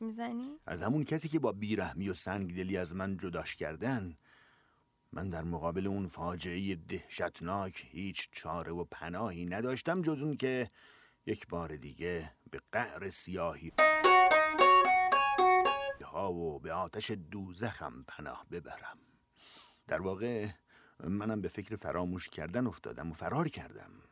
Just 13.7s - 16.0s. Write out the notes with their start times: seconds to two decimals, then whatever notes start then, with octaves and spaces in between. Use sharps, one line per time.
13.78 D#4
14.04 F#4 C#5
14.31 D#4
14.58 F#4 C#5
14.85 F#4
15.12 C#5 G#5
15.38 F#4
15.65 C#5 G#5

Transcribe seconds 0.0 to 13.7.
می‌زنی؟ از همون کسی که با بیرحمی و سنگدلی از من جداش کردن. من در مقابل اون فاجعه دهشتناک هیچ چاره و پناهی نداشتم جز اون که یک بار دیگه به قعر سیاهی